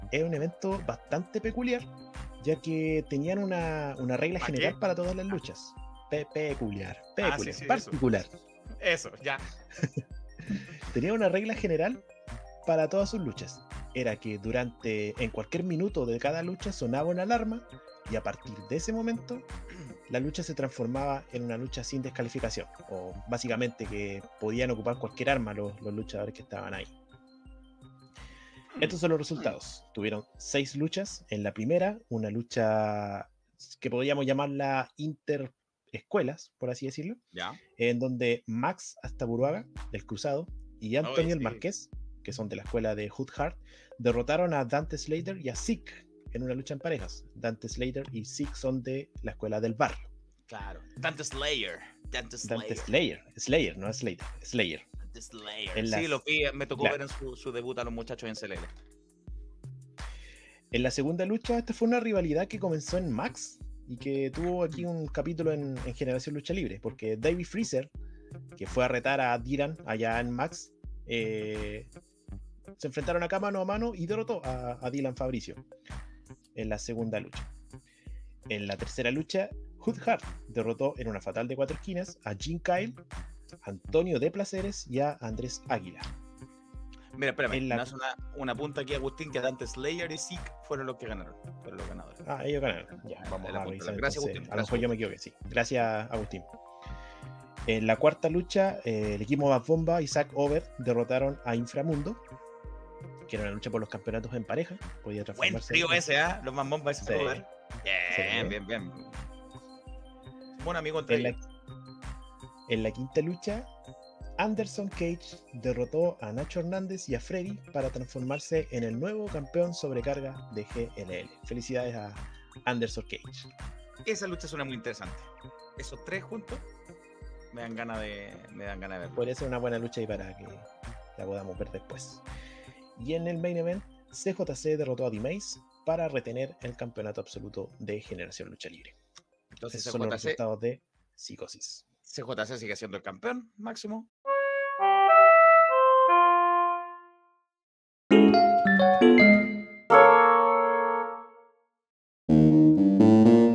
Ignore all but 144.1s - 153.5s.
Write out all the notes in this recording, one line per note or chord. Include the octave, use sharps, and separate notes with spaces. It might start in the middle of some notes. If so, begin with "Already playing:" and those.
C#5
G4
E5
C5
F4
G#3 C#4 E4 F#4 G#4 A4
F5
G3 A6
C#5 F#5
B3 F4 A4
G#3 D#5 C7
A#3 A4 C#5
D#2
D#3
G2
A2
A#2